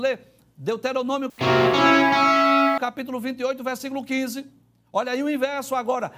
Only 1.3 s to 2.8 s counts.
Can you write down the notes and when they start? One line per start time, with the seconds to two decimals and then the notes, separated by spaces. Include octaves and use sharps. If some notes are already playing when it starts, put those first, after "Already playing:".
1.41 C3 F#3 A#3
1.74 C#4 E4
2.12 C#4 E5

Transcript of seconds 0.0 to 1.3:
ler. Deuteronômio